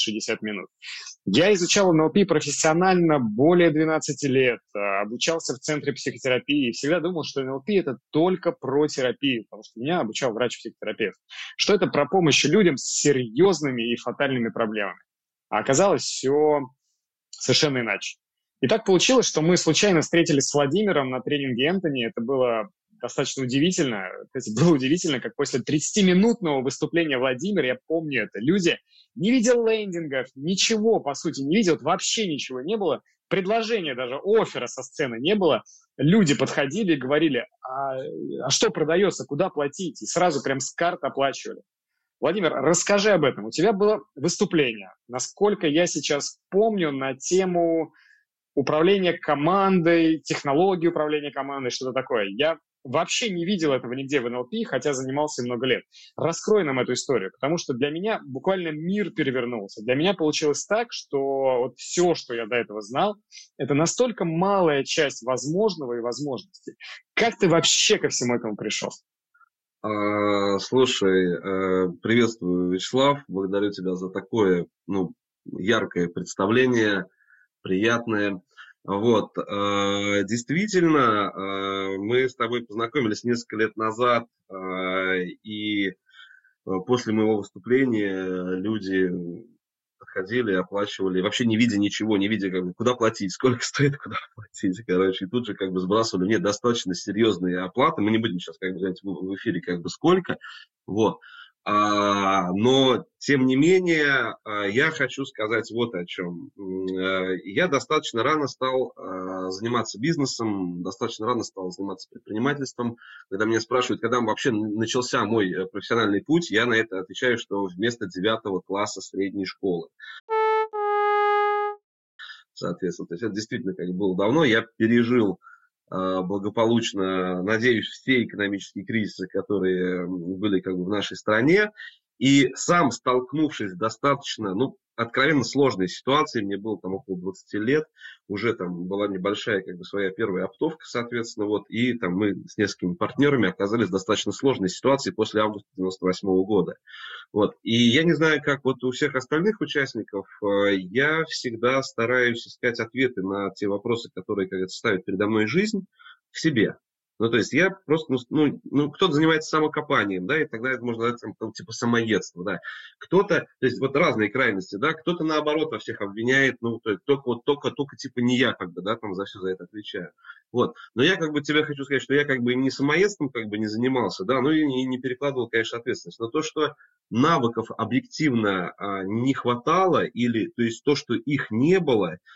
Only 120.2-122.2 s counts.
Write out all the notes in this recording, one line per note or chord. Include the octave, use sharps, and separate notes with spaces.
A4
G#4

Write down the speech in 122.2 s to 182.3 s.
Соответственно, то есть это действительно как было давно. Я пережил благополучно, надеюсь, все экономические кризисы, которые были как бы в нашей стране. И сам, столкнувшись достаточно, ну, откровенно сложной ситуацией, мне было там около 20 лет, уже там была небольшая, как бы, своя первая оптовка, соответственно, вот, и там мы с несколькими партнерами оказались в достаточно сложной ситуации после августа 98 года. Вот, и я не знаю, как вот у всех остальных участников, э, я всегда стараюсь искать ответы на те вопросы, которые, как это, ставит передо мной жизнь, в себе. Ну, то есть я просто, ну, ну, ну, кто-то занимается самокопанием, да, и тогда это можно назвать там, типа самоедство, да. Кто-то, то есть вот разные крайности, да, кто-то наоборот во всех обвиняет, ну, то есть только вот, только, только типа не я, как бы, да, там за все за это отвечаю. Вот. Но я как бы тебе хочу сказать, что я как бы не самоедством как бы не занимался, да, ну и не, не перекладывал, конечно, ответственность. Но то, что навыков объективно а, не хватало, или, то есть то, что их не было,